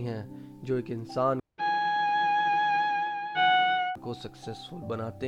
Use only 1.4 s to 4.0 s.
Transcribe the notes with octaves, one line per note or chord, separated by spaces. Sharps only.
G#5
F#5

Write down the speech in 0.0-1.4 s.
हैं जो एक इंसान